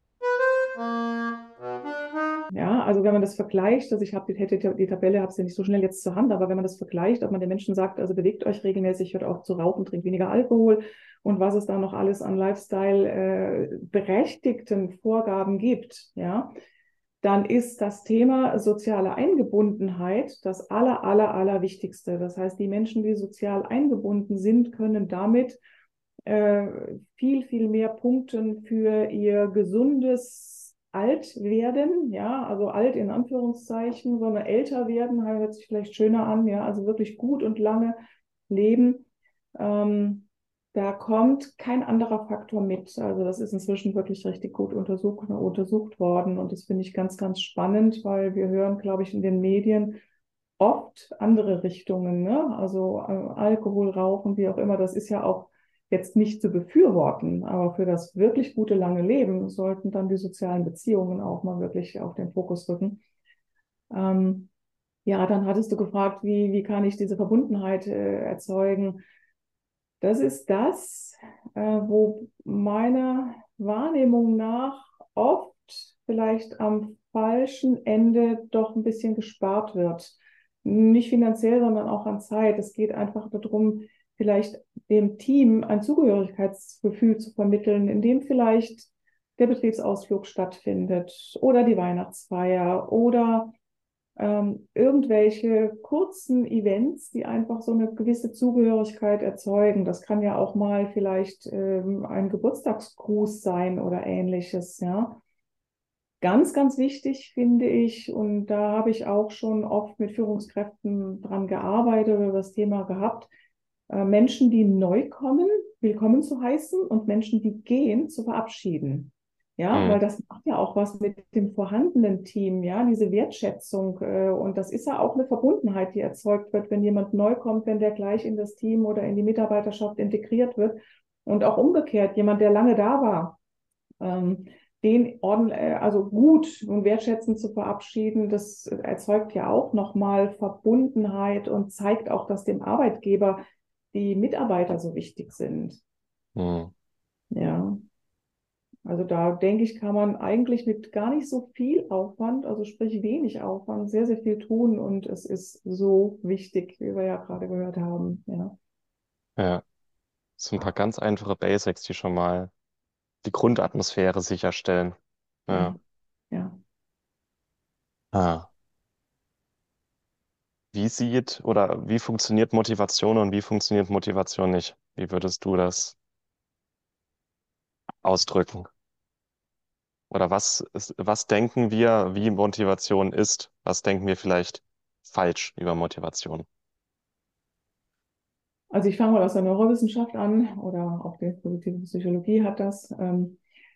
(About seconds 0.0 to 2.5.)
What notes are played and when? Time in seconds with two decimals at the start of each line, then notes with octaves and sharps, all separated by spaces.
0.23 B4
0.39 C5
0.77 A#3
1.59 B2
1.84 D4
2.13 D#4